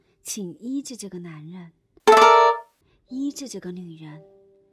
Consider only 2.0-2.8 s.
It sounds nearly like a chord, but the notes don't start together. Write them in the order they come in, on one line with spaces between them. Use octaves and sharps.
A4 E5 D5 A#4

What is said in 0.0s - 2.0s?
请医治这个男人，